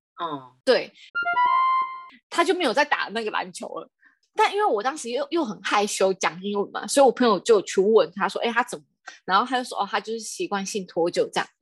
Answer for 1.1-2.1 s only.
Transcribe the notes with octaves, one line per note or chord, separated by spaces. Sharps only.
F6
F5
B5
C6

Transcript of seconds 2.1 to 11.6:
他就没有再打那个篮球了。但因为我当时又又很害羞讲英文嘛，所以我朋友就去问他说：“哎，他怎么？”然后他就说：“哦，他就是习惯性脱臼这样。